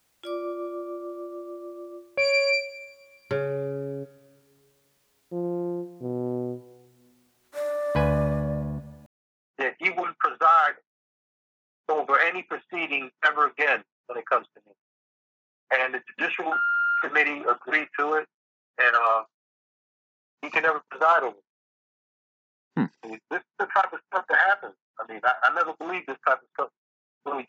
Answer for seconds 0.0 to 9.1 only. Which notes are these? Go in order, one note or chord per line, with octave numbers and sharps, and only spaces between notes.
F4 D5 D6
C#5 D7
C#3
F3
B2
D5
D2 B4 G#5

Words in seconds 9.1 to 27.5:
that he wouldn't preside over any proceedings ever again when it comes to me. And the judicial committee agreed to it, and uh, he can never preside over. Hmm. This is the type of stuff that happens. I mean, I, I never believed this type of stuff really